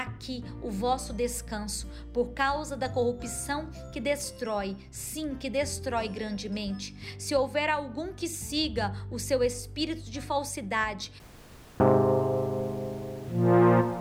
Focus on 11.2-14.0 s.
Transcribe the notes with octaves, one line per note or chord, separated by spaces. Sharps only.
G#2 C3
A#2 F3